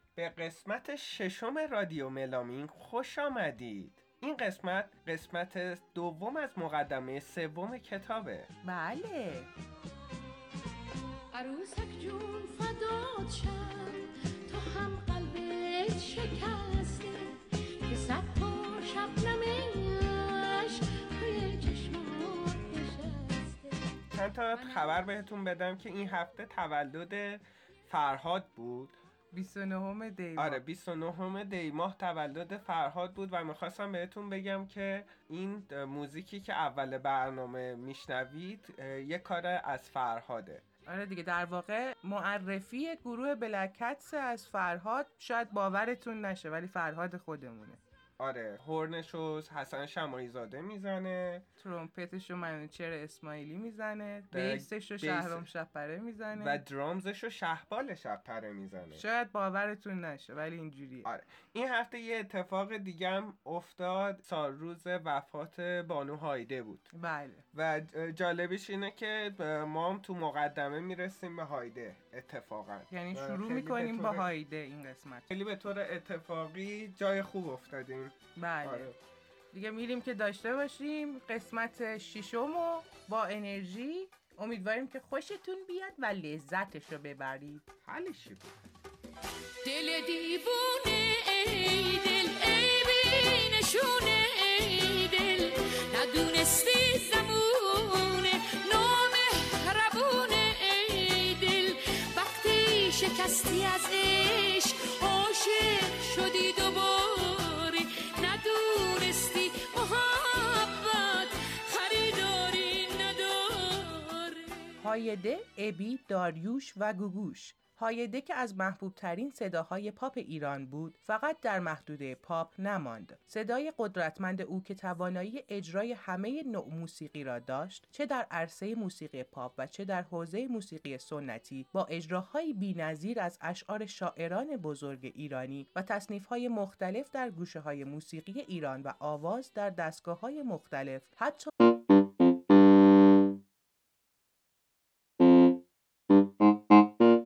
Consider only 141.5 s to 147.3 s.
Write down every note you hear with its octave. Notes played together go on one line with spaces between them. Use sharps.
A#2
G2
F2
G2
F2
G2
G#2
G#2
A#2